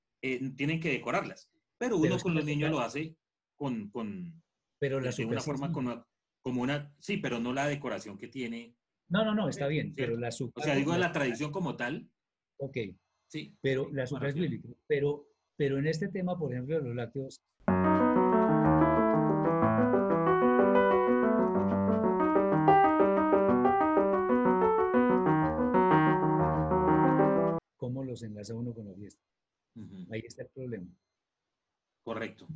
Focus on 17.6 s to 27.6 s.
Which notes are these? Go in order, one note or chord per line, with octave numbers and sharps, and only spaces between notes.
F#2
D#4
B3
F#3
A3
D#3
D#2
E4
A3
D#3
G3
E3
A2
B3
G3
E3
F#4
B3
G3
B4
F#4
B3
A3
F#3
G2
G2
A3
F#3
D#4
G3
D#3
G4
D#4
G3
D#4
G3
B2
G4
D#4
G3
F#4
B3
F#3
A4
F#4
B3
F#3
D#3
D#2
B3
F#3
D#3
F#3
D#3
D#2
D#2
F#3
D#3
C4
G3
E3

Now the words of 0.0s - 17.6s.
tienen que decorarlas, pero uno con los niños lo hace con, con pero la de una forma con, como una, sí, pero no la decoración que tiene. No, no, no, está bien, pero la azúcar. O sea, digo la tradición como tal. Ok. Sí. Pero la azúcar es bíblica. Pero, pero en este tema, por ejemplo, de los lácteos,